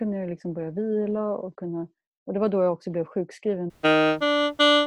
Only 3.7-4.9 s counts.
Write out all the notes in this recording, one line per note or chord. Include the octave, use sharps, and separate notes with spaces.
D#3
D4
D4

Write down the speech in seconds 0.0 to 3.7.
kunde jag liksom börja vila och kunna och det var då jag också blev sjukskriven.